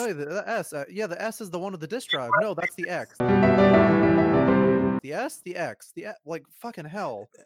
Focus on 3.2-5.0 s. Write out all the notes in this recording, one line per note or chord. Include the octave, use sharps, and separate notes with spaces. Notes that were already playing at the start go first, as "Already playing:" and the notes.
Already playing: B2 D5
G3
B2 E5
G3 D5
A2 E5
E3
G3 E5
A2 E5
C3 D5
G3 C5
C3
G3